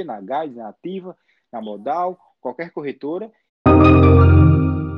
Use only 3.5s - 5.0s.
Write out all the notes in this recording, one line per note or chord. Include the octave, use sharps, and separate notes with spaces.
F2 C3 D#3 D#6
D6
D#6
D6
F6